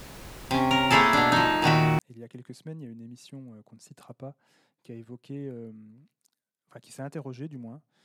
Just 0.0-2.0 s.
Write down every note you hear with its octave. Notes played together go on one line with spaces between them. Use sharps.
C3 C#4
A#4
A3 A#3 E4 G#4 A4
B2 D4
F3 D#4
A#2 D#3 F#4 E5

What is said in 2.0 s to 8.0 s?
il y a quelques semaines, il y a une émission euh, qu'on ne citera pas qui a évoqué, euh, enfin, qui s'est interrogée du moins,